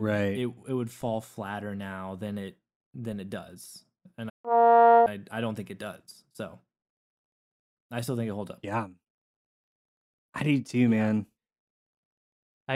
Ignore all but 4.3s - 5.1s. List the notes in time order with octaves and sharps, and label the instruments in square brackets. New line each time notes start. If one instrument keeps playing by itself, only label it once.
[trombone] A#3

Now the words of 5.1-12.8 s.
i i don't think it does so. I still think it holds up. Yeah. I do too man. I